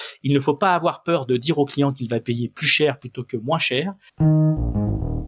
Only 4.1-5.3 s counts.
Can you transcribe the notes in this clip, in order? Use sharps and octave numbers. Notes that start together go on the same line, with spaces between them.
D#3
A#1
G#2
G#1
D#1